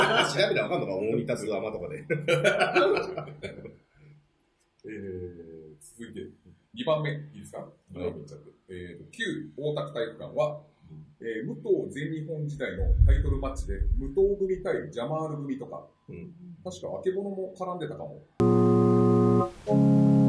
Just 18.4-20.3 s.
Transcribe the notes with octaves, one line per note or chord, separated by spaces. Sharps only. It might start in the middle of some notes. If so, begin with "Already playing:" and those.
Already playing: A#2 F#3 B3 F4 G#4
C#3 F3 G#3 C#4